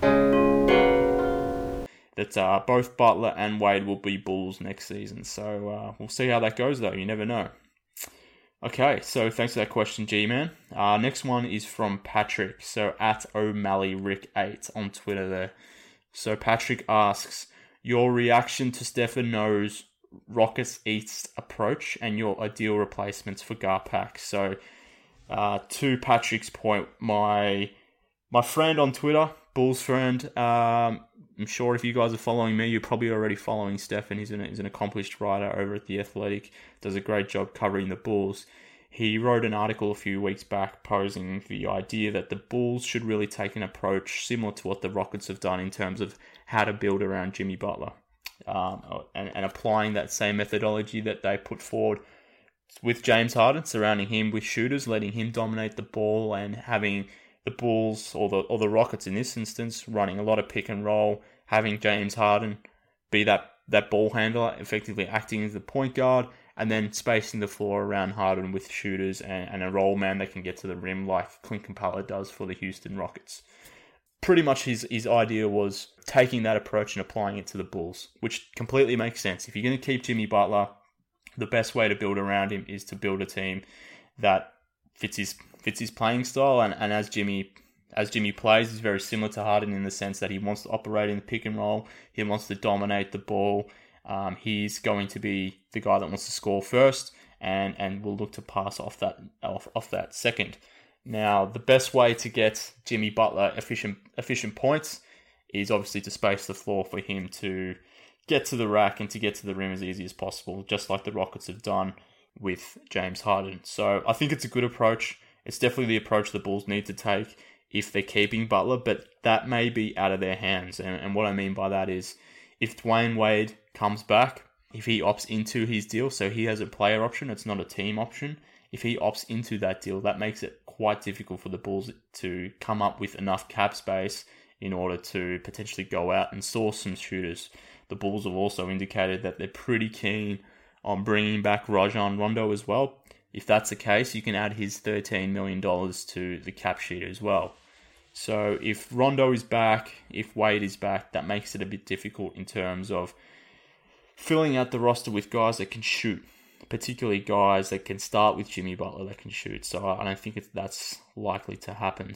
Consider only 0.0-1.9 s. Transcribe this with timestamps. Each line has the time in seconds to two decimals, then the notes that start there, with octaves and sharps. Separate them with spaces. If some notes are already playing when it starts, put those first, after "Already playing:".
0.02 C#3 G#3 G#4
0.33 F4
0.68 A#3 F#4 B4 F#5
1.19 F4